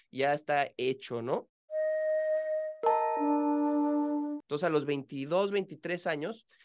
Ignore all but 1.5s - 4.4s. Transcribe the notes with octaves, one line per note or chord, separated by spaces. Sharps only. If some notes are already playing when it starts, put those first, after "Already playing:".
D#5
A#4 D#5 A5
D4